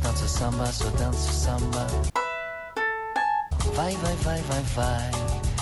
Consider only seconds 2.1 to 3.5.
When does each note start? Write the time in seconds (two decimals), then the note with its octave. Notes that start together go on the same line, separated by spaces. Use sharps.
2.16 B4 E5 B5
2.76 A4
3.16 G#5 A5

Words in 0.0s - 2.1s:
So dança samba, so dance dança samba,